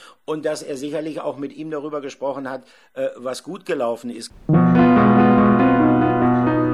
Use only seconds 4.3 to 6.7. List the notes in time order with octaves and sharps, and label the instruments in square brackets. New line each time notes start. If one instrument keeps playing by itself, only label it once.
[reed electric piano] D#3
[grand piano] B2 [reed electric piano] F3
[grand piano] B3 F4
[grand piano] B2 [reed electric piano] G#3
[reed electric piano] B3
[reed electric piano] G#3 [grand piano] B3 F4
[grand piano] B2 [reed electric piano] G#3
[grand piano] B3 F4 [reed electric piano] C4
[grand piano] B2 [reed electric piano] D#4
[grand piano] B3 F4
[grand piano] B2 [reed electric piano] F4
[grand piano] B3 D#4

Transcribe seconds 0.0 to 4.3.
und dass er sicherlich auch mit ihm darüber gesprochen hat, äh, was gut gelaufen ist